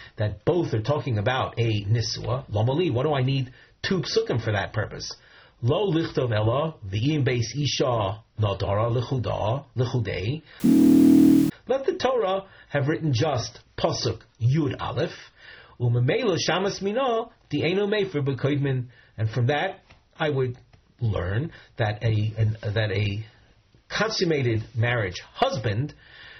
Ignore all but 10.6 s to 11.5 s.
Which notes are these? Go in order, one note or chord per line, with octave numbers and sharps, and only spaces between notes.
D#1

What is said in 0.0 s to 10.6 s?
that both are talking about a nisua, lomali, what do I need two psukim for that purpose? Lo lichtov ella v'im beis isha nadara lechuda lechudei.